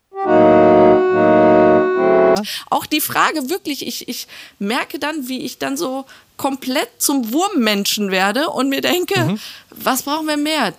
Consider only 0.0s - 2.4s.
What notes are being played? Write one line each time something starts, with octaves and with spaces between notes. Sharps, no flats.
G4
A2 F#3 A#3 D#4 F#4
A2 F#3 A#3 D#4
C#3 F#3 A3 C4 E4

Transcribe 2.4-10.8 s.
Und auch die Frage wirklich, ich, ich merke dann, wie ich dann so komplett zum Wurmmenschen werde und mir denke, mhm. was brauchen wir mehr?